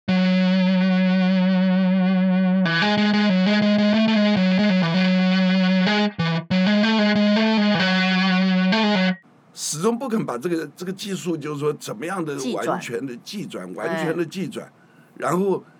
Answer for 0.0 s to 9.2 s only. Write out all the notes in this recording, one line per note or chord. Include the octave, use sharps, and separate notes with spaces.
F#3
E3
G#3
G#3
G#3
F#3
G#3
G#3
G#3
A3
A3
G#3
F#3
G#3
F#3
E3
F#3
G#3
E3
F#3
G#3
A3
G#3
G#3
A3
G#3
E3
F#3
A3
G#3
F#3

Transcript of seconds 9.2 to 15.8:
始终不肯把这个这个技术，就是说怎么样的完全的技转，完全的技转，然后